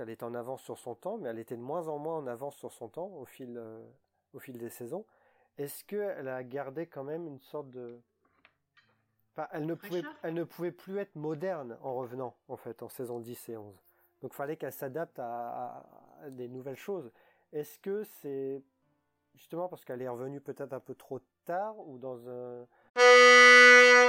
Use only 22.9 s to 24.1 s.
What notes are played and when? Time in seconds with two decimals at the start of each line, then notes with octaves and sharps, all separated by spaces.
22.99 B3